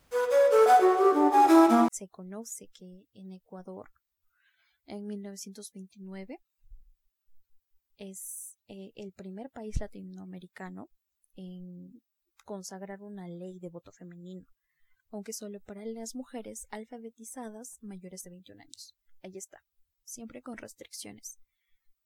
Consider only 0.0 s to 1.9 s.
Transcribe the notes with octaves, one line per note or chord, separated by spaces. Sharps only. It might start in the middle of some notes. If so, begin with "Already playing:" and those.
B4
C#5
A4
F#5
F#4
G4
D4
G#5
E4
A#3